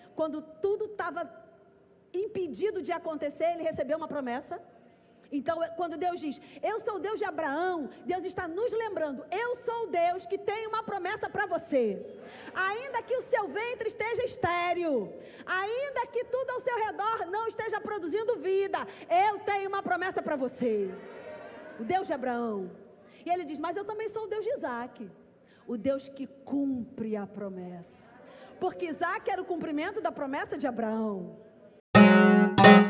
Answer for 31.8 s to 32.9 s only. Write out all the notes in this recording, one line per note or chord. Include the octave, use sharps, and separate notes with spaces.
F#3 G#3
G3
F#3 G#3